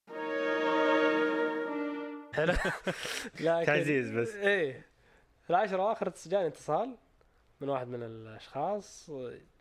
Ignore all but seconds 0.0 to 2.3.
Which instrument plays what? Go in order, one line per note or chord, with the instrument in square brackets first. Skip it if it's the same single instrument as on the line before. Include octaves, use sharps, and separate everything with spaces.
[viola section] D#4 C#5 [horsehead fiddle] A#4
[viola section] D4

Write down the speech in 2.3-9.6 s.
حلو. لكن تعزيز بس. إيه. في العشر اواخر جاني اتصال من واحد من الأشخاص.